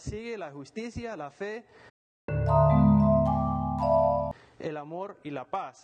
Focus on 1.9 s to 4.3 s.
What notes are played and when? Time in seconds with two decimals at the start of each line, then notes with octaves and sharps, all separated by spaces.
2.28 D#2 A2 D3
2.46 E5 F5 A5 A#5 C6 D#6
2.70 G#3 B3
3.00 E5 C6
3.26 G5 G#5 D6
3.79 D5 E5 F5 A5 B5